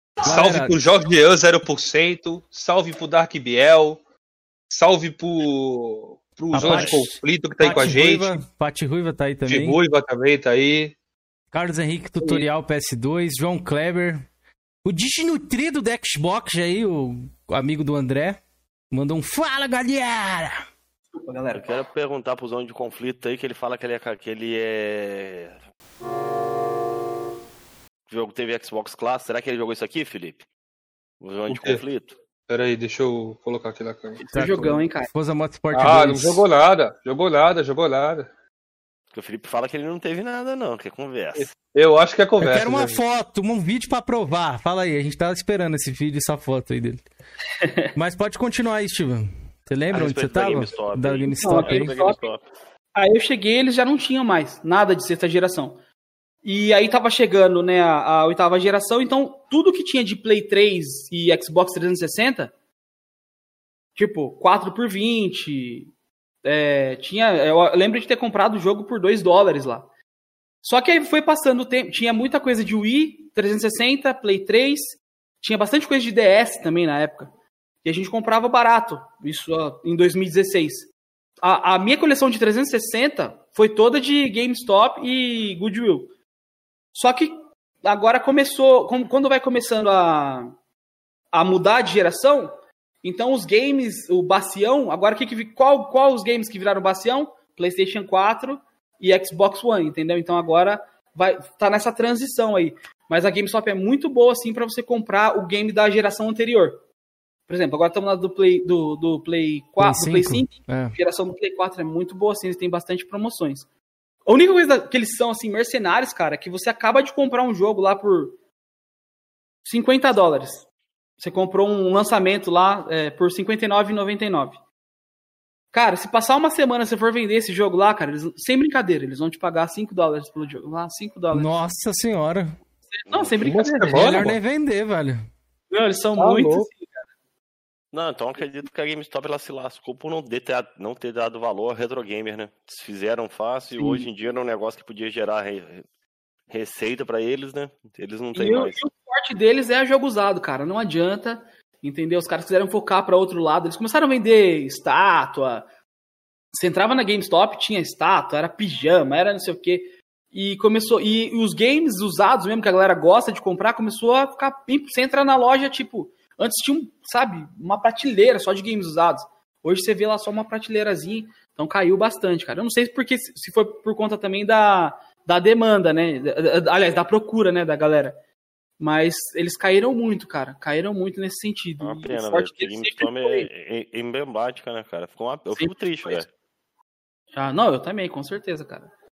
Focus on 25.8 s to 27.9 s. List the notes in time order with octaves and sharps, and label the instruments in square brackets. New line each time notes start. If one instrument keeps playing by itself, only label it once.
[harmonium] A#2 C#3 A#3 F4 F#4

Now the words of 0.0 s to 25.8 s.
salve Galera- pro Jorge Jean 0%, salve pro Dark Biel, salve pro, pro A Zona de Paty- Conflito que tá aí com a gente. Ruiva, Paty Ruiva tá aí De também. Ruiva também tá aí. Carlos Henrique Tutorial PS2, João Kleber. O desnutrido do Xbox aí, o amigo do André, mandou um fala, galera! galera. Eu quero perguntar pro Zona de Conflito aí, que ele fala que ele é. Que ele é...